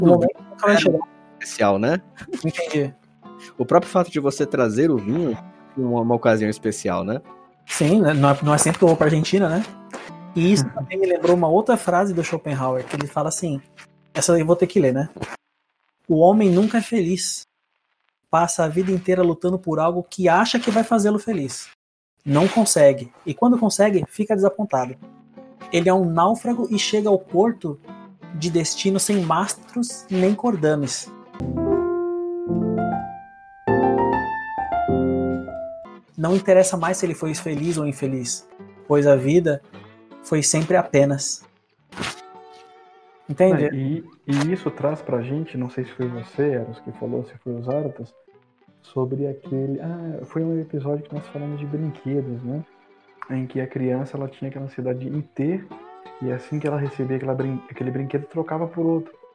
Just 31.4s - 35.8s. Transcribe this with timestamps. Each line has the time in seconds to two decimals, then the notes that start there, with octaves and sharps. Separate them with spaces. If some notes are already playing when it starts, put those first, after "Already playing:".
Already playing: E2 C3 G3
31.57 E4
31.66 G4
31.72 F4
32.46 A2 F3 A3
32.62 A4
32.78 F5
32.92 G5
33.67 A#2 G3 C4 A5
33.83 G5
33.98 A#5
34.13 A5
34.58 G5
34.72 F5
34.88 F2 C3 G3 C4
35.48 E5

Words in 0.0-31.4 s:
momento vai chegar. Especial, né? Entendi o próprio fato de você trazer o vinho em uma, uma ocasião especial, né? Sim, né? não é, não é sempre que eu vou pra Argentina, né? E isso também me lembrou uma outra frase do Schopenhauer, que ele fala assim: essa eu vou ter que ler, né? O homem nunca é feliz. Passa a vida inteira lutando por algo que acha que vai fazê-lo feliz. não consegue. E quando consegue, fica desapontado. Ele é um náufrago e chega ao porto de destino sem mastros nem cordames.